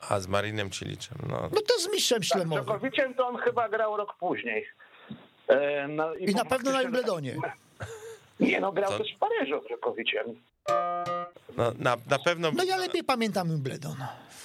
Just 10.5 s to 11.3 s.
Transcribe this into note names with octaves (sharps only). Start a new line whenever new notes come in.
F3 D5
F3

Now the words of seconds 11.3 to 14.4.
no na, na pewno... No ja lepiej pamiętam Wimbledon.